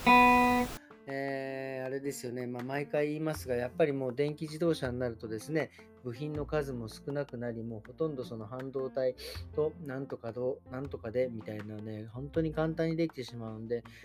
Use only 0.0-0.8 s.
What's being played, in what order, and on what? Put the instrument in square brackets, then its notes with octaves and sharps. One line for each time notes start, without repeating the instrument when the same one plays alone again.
[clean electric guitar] B3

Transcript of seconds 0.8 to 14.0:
えー、あれですよね、まあ、毎回言いますが、やっぱりもう電気自動車になるとですね、部品の数も少なくなり、もうほとんどその半導体となんとかどなんとかでみたいなね、本当に簡単にできてしまうんで、